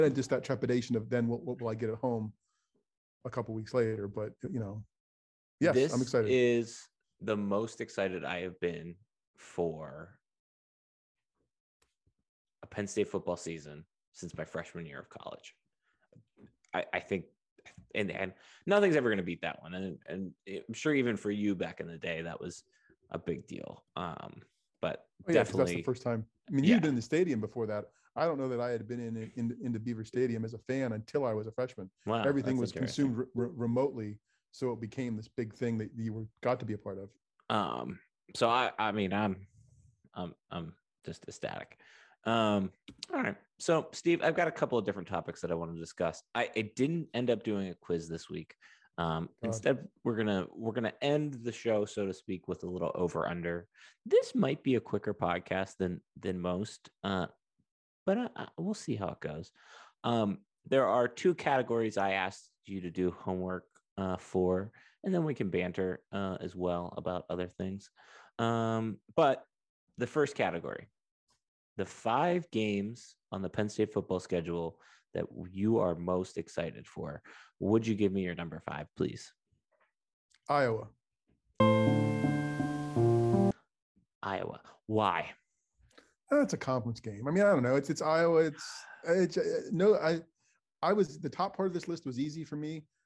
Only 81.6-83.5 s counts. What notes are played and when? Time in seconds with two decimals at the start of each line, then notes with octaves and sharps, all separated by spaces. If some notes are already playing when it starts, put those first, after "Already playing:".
Already playing: A2 A3 C5
81.87 D3
82.24 D3
82.59 D3
82.96 A#2
83.33 G3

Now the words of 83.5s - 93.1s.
Iowa. Why? That's a conference game. I mean, I don't know. It's it's Iowa. It's it's uh, no. I I was the top part of this list was easy for me.